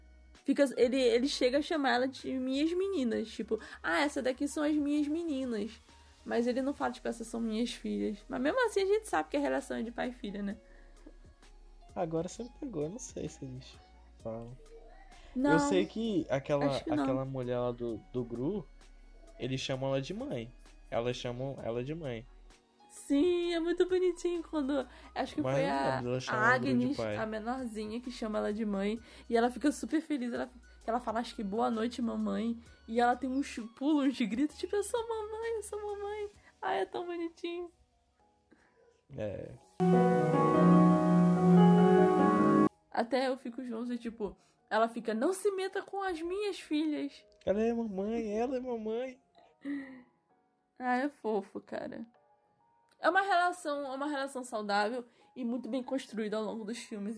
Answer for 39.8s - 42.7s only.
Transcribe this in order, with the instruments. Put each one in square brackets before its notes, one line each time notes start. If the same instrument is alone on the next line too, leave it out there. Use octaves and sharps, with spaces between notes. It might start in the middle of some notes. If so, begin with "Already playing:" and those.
Already playing: [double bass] F3 [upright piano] F#4
[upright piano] B3
[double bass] D#3
[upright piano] C#4
[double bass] F3 [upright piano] D#4
[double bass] F3
[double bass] F3 [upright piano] F#4
[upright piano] G#4
[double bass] F#3 [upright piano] F#4
[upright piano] D#4
[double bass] G#3 [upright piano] C#4
[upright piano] D#3